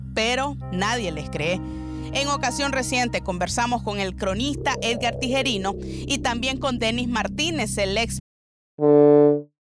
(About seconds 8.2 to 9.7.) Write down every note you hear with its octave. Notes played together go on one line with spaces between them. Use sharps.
D3